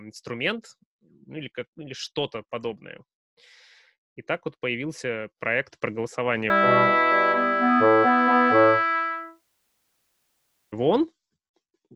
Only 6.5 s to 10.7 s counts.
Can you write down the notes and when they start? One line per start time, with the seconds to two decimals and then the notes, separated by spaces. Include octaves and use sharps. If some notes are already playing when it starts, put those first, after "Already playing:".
Already playing: G3 E4
6.63 B2
6.86 B2
7.10 G3
7.33 B3 E4
7.57 B3
7.81 A2
8.04 B3
8.28 B3
8.52 A2